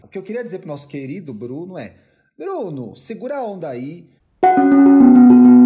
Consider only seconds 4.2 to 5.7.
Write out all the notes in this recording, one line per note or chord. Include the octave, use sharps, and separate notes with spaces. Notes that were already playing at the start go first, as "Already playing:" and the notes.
F#4 F#5
C#4
C#4
F#4
B3
B3
F#4
B3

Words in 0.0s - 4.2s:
O que eu queria dizer pro nosso querido Bruno é: Bruno, segura a onda aí.